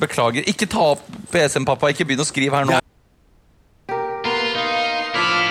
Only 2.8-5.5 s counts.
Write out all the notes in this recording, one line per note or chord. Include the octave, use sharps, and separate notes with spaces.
G4 A#4
A#3 B3 F4 A#4 B4 C6
D#4 F5
F3 D4 E4 A4 F5 B5 D6 F6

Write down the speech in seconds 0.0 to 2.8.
Beklager. Ikke ta opp PC-en, pappa. Ikke begynn å skrive her nå.